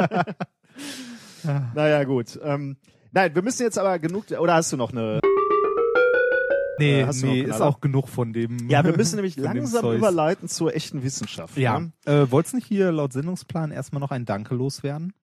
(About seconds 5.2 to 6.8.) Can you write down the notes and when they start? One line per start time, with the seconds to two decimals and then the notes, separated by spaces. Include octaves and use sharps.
5.23 G4
5.37 G#4
5.50 G#4
5.64 A4
5.77 A#4
5.95 B4
6.14 C5
6.32 C5
6.50 C#5